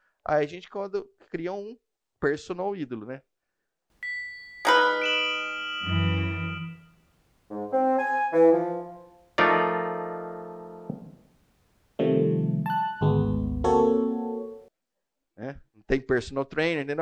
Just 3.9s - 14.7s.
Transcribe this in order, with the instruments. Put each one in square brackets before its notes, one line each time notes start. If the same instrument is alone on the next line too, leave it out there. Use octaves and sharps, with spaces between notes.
[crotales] B6
[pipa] G#3 D#4 B4 [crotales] D#6 F6
[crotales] D7 E7 F#7
[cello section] F#2 E3
[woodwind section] G#2
C4
G#5
E3
F3
[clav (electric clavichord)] F3 A3 D#4 F4 A#4 D5
[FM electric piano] C3 D#3 F3 G3 A3
A5 F#6
G#1 D2 G#3 B3
A#3 C4 F#4 A4 C#5